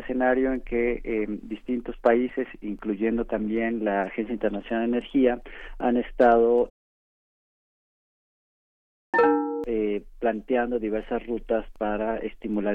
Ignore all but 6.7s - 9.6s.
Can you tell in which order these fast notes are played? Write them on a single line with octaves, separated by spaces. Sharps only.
E4 A#4 D4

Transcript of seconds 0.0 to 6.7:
escenario en que eh, distintos países, incluyendo también la Agencia Internacional de Energía, han estado